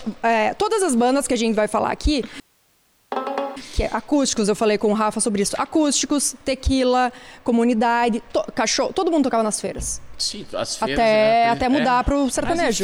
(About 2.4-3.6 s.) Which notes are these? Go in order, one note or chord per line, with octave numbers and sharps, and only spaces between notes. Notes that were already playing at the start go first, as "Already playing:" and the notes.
C#4
C4
C#4
C#4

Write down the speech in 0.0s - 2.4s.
é, todas as bandas que a gente vai falar aqui,